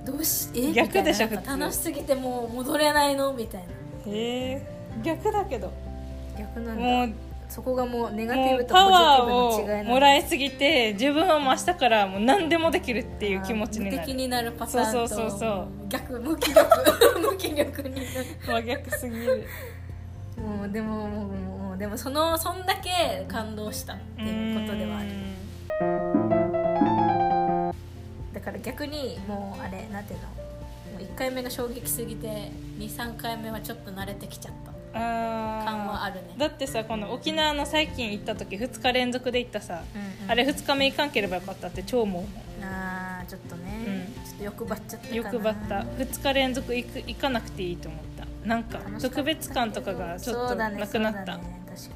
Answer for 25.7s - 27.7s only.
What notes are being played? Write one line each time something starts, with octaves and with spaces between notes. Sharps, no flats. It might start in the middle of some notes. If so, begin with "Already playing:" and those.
Already playing: D#5
F3
F3
A2
F3 E5
F3
E5
F3 E5
G#5
A2 A5
F3 G#5
G5
F3
G5
F3 G5
F3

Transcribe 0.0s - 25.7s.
どうしえ？逆でしょ楽しすぎてもう戻れないの？みたいな。へえ逆だけど。逆なんだ。もうそこがもうネガティブとパワポジティブの違いなんだーをもらいすぎて自分はもう明日からもう何でもできるっていう気持ちになる。になるパターンとそうそうそうそう。逆無気力無気力に。なる真逆すぎるもうでももうもうでもそのそんだけ感動したっていうことではある。